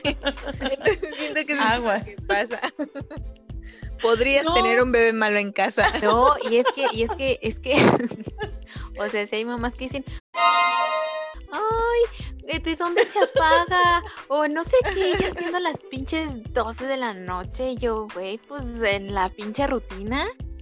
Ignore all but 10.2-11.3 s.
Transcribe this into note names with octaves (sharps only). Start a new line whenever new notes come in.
F5 A#5 C6 D#6
D#5